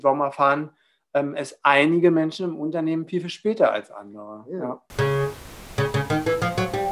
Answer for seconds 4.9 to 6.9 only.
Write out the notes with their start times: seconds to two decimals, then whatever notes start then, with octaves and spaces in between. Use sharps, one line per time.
4.99 C#3
5.78 C#3
5.94 C#3
6.10 D#3
6.26 E3
6.42 F3
6.58 F#3
6.74 G3